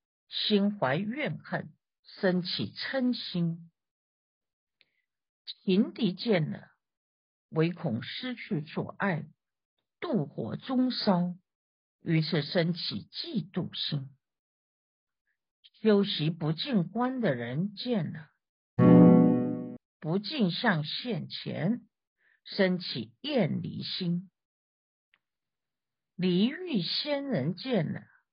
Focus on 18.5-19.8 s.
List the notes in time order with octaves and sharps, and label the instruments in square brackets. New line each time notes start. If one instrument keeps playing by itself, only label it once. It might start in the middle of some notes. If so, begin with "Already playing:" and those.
[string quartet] B2 [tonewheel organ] F3 G#3 D4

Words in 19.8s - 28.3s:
不净相现前。升起厌离心，离欲仙人见了，